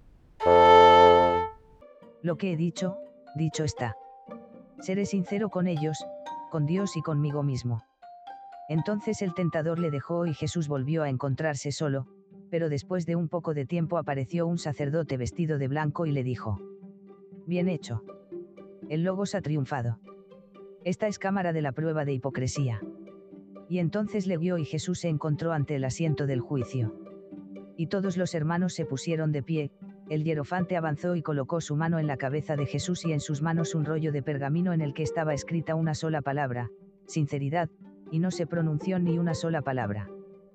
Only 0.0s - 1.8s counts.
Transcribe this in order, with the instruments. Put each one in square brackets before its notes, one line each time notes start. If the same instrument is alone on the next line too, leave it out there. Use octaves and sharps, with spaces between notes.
[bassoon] F2 [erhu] A4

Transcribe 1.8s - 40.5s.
Lo que he dicho, dicho está. Seré sincero con ellos, con Dios y conmigo mismo. Entonces el tentador le dejó y Jesús volvió a encontrarse solo, pero después de un poco de tiempo apareció un sacerdote vestido de blanco y le dijo. Bien hecho. El logos ha triunfado. Esta es cámara de la prueba de hipocresía. Y entonces le guió y Jesús se encontró ante el asiento del juicio. Y todos los hermanos se pusieron de pie, el hierofante avanzó y colocó su mano en la cabeza de Jesús y en sus manos un rollo de pergamino en el que estaba escrita una sola palabra, sinceridad, y no se pronunció ni una sola palabra.